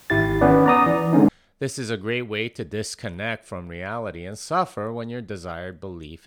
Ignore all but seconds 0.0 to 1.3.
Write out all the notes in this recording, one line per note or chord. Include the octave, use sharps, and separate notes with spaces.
G#1 E4 G4 A6
D#3 B3 C#4 B4 D5
D5 A#5 D#6
E3
D3 G#3 B3 C#4 D#4